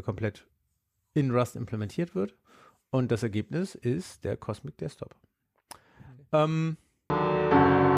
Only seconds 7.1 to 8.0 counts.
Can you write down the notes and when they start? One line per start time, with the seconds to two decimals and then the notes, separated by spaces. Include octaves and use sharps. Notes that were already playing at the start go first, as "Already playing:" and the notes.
Already playing: D#2 D3 F#3
7.51 F#1 F#2 D3 F#3 F#4 A4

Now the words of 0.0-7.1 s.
komplett in Rust implementiert wird. Und das Ergebnis ist der Cosmic Desktop. Ähm,